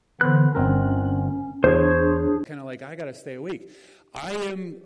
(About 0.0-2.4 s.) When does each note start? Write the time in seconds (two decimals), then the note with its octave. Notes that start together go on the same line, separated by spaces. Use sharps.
0.21 D3 E3 B3 B4 C5 F#6
0.55 G1 C4 C#4 A#4
1.64 E2 D4 G#4 C5 C#5